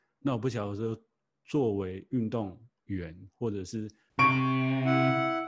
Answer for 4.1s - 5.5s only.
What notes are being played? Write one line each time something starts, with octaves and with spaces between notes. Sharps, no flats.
C3 C#6 D7
E4 F#5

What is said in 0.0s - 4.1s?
那我不晓得说，作为运动员，或者是